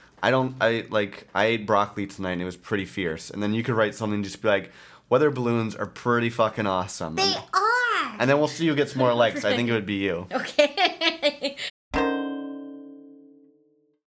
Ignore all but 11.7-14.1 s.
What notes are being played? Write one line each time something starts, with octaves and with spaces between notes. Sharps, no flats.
D3 D#3 C#4 C5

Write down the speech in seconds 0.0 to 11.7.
I don't, I, like, I ate broccoli tonight and it was pretty fierce. And then you could write something, just be like, weather balloons are pretty fucking awesome. They and, are. And then we'll see who gets more likes. I think it would be you. Okay.